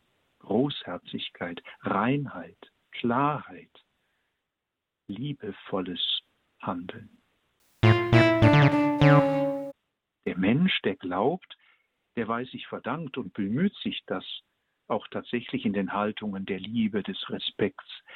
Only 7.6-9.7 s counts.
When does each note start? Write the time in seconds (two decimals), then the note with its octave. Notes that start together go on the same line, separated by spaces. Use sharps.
7.83 A2 F4
8.12 A#2 E4
8.42 A2 D4
8.53 D3
8.62 C#3
8.72 D4
9.01 D3 C#4